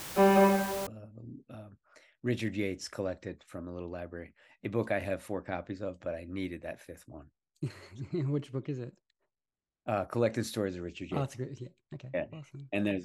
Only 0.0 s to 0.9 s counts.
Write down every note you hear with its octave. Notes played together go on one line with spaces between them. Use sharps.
G3